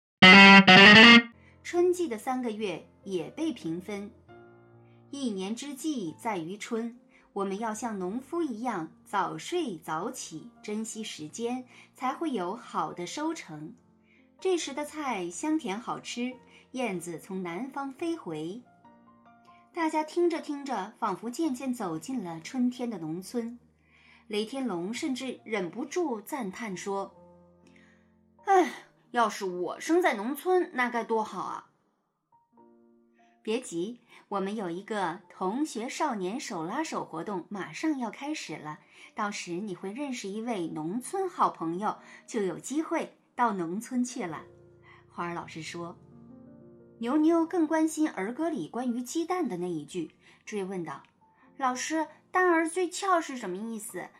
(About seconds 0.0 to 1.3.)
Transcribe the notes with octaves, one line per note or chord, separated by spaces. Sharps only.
F#3
G3
F#3
G3
G#3
A3
A#3